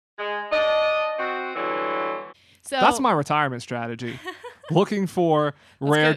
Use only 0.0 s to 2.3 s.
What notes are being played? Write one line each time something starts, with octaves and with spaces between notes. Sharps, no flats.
G#3
D4 D#5
C4 F#4
G2 B2 D3 E3 F#3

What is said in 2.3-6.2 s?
So That's my retirement strategy. Looking for rare good.